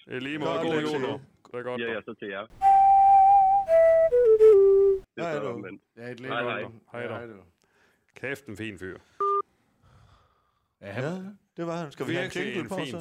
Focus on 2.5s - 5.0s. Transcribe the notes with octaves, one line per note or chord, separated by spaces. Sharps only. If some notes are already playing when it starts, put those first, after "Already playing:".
G5
E5
B4
A4
A4
G4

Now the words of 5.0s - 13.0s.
Det Hej, er så du. Ja, et Hej, hej. Hej Ja, hej, du. Kæft, en fin fyr. Ja, ja, det var han. Skal vi have en Virkelig jingle en på, fin så?